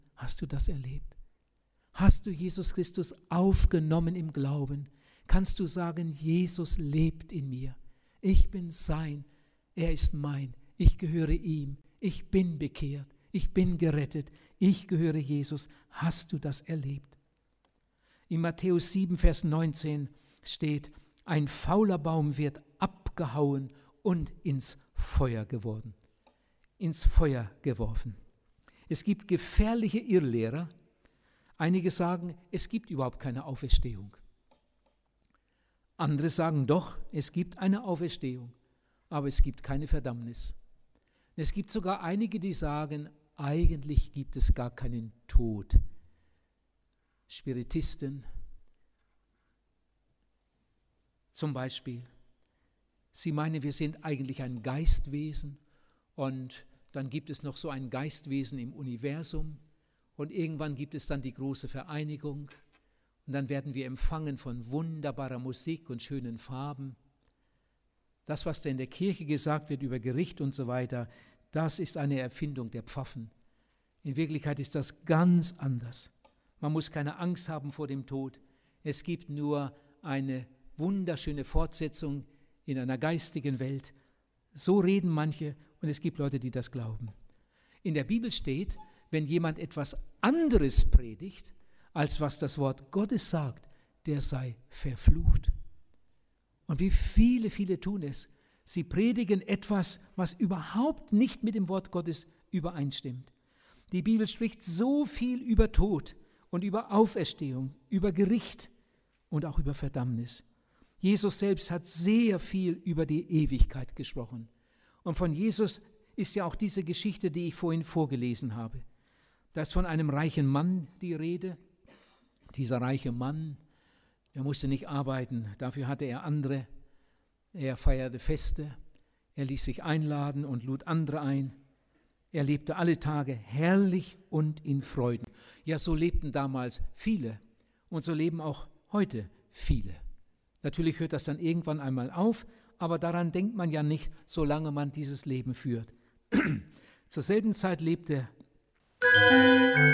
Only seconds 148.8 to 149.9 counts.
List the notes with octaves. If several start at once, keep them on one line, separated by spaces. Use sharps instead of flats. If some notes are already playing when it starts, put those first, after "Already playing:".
B4 F#6 G#6
G#2 G7
C4
D3 G6 C#7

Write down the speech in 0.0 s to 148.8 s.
Hast du das erlebt? Hast du Jesus Christus aufgenommen im Glauben? Kannst du sagen, Jesus lebt in mir. Ich bin sein, er ist mein, ich gehöre ihm, ich bin bekehrt, ich bin gerettet, ich gehöre Jesus. Hast du das erlebt? In Matthäus 7, Vers 19 steht, ein fauler Baum wird abgehauen und ins Feuer geworden, ins Feuer geworfen. Es gibt gefährliche Irrlehrer. Einige sagen, es gibt überhaupt keine Auferstehung. Andere sagen doch, es gibt eine Auferstehung, aber es gibt keine Verdammnis. Es gibt sogar einige, die sagen, eigentlich gibt es gar keinen Tod. Spiritisten zum Beispiel. Sie meinen, wir sind eigentlich ein Geistwesen und dann gibt es noch so ein Geistwesen im Universum und irgendwann gibt es dann die große Vereinigung und dann werden wir empfangen von wunderbarer Musik und schönen Farben. Das, was da in der Kirche gesagt wird über Gericht und so weiter, das ist eine Erfindung der Pfaffen. In Wirklichkeit ist das ganz anders. Man muss keine Angst haben vor dem Tod. Es gibt nur eine wunderschöne Fortsetzung in einer geistigen Welt. So reden manche und es gibt Leute, die das glauben. In der Bibel steht, wenn jemand etwas anderes predigt, als was das Wort Gottes sagt, der sei verflucht. Und wie viele, viele tun es. Sie predigen etwas, was überhaupt nicht mit dem Wort Gottes übereinstimmt. Die Bibel spricht so viel über Tod und über Auferstehung, über Gericht und auch über Verdammnis. Jesus selbst hat sehr viel über die Ewigkeit gesprochen. Und von Jesus ist ja auch diese Geschichte, die ich vorhin vorgelesen habe. Da ist von einem reichen Mann die Rede. Dieser reiche Mann, der musste nicht arbeiten, dafür hatte er andere er feierte Feste, er ließ sich einladen und lud andere ein. Er lebte alle Tage herrlich und in Freuden. Ja, so lebten damals viele und so leben auch heute viele. Natürlich hört das dann irgendwann einmal auf, aber daran denkt man ja nicht, solange man dieses Leben führt. Zur selben Zeit lebte